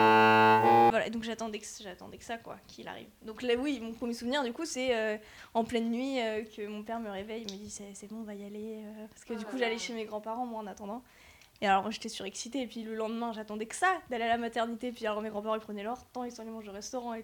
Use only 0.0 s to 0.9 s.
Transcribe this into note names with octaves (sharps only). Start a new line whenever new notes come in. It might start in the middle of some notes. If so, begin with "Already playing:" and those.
Already playing: A2
A#2